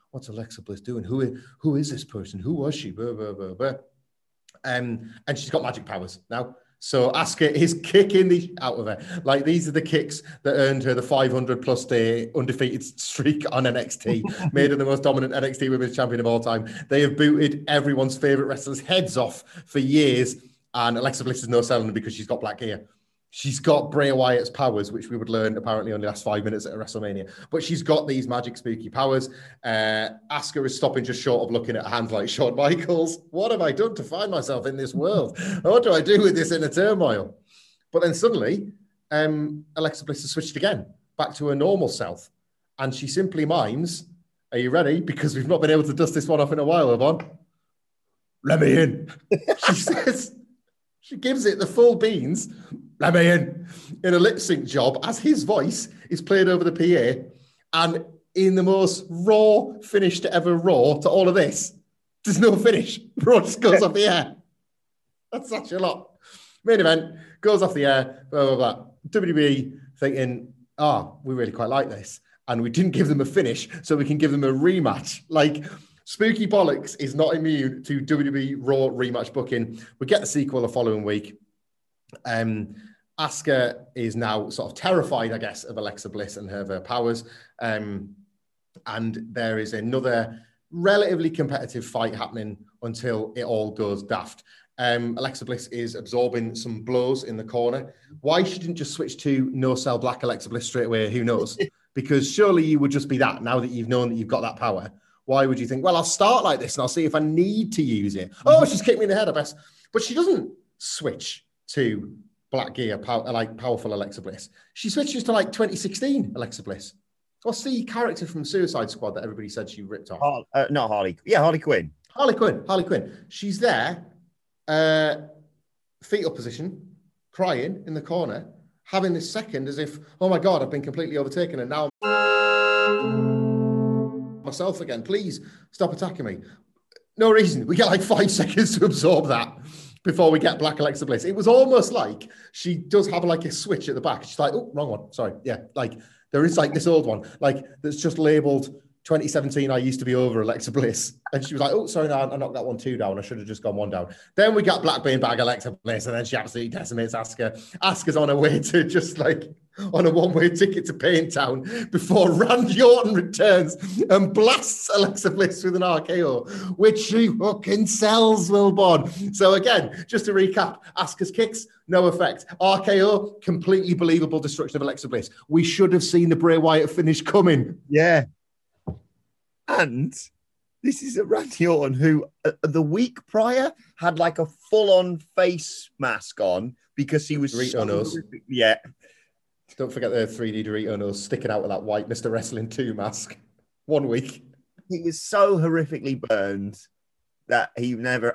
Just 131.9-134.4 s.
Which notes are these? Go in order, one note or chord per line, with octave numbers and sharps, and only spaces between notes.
G#3 G#4 C5 E6 F6
C3 A3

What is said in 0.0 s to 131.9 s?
what's Alexa Bliss doing? Who is, who is this person? Who was she? Blah, blah, blah, blah. Um, and she's got magic powers now. So Asuka is kicking the out of her. Like these are the kicks that earned her the 500 plus day undefeated streak on NXT, made her the most dominant NXT Women's Champion of all time. They have booted everyone's favorite wrestlers' heads off for years, and Alexa Bliss is no selling because she's got black gear. She's got Bray Wyatt's powers, which we would learn apparently only last five minutes at a WrestleMania. But she's got these magic spooky powers. Uh, Asuka is stopping just short of looking at hands like Shawn Michaels. What have I done to find myself in this world? what do I do with this inner turmoil? But then suddenly, um, Alexa Bliss has switched again back to her normal self. And she simply mimes, Are you ready? Because we've not been able to dust this one off in a while, Yvonne. Let me in. she says, she gives it the full beans let me in, in a lip sync job as his voice is played over the PA. And in the most raw finish to ever raw to all of this, there's no finish. Raw just goes off the air. That's such a lot. Main event goes off the air, blah, blah, blah. WWE thinking, oh, we really quite like this. And we didn't give them a finish, so we can give them a rematch. Like, Spooky Bollocks is not immune to WWE Raw rematch booking. We get the sequel the following week. Um, Asuka is now sort of terrified, I guess, of Alexa Bliss and her, her powers. Um, and there is another relatively competitive fight happening until it all goes daft. Um, Alexa Bliss is absorbing some blows in the corner. Why she didn't just switch to no sell black Alexa Bliss straight away? Who knows? because surely you would just be that now that you've known that you've got that power. Why would you think, well, I'll start like this and I'll see if I need to use it? Oh, she's kicked me in the head, I guess. But she doesn't switch to black gear, pow- like powerful Alexa Bliss. She switches to like 2016 Alexa Bliss. What's the character from Suicide Squad that everybody said she ripped off? Har- uh, not Harley. Yeah, Harley Quinn. Harley Quinn. Harley Quinn. She's there, uh, fetal position, crying in the corner, having this second as if, oh my God, I've been completely overtaken and now I'm